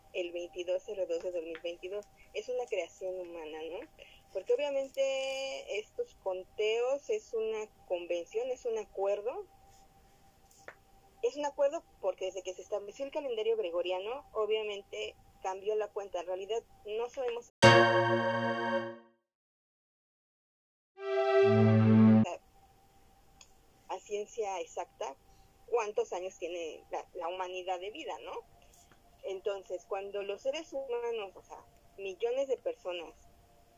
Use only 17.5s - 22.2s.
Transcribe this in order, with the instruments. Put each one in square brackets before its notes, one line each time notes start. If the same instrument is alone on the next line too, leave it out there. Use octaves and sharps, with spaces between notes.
[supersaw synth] A#2 C#5 A#5 G6
[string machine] G4 E5
A2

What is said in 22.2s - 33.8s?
a, ciencia exacta cuántos años tiene la, humanidad de vida, ¿no? Entonces, cuando los seres humanos, o sea, millones de personas